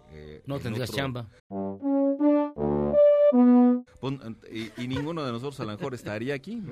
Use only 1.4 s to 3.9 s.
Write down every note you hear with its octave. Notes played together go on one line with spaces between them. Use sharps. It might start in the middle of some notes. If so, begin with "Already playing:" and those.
G2
C#4
D4
D2
D5
B3